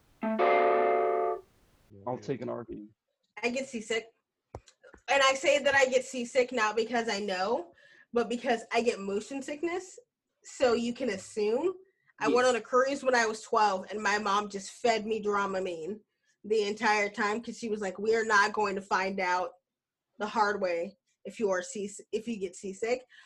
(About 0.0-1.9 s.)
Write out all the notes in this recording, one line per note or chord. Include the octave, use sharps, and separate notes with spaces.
A3
F#4 G4 A4 C5 D5 F5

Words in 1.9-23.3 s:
I'll take an RV. I get seasick. And I say that I get seasick not because I know, but because I get motion sickness. So you can assume. I went on a cruise when I was 12 and my mom just fed me Dramamine the entire time because she was like, "We are not going to find out the hard way if you are sea if you get seasick."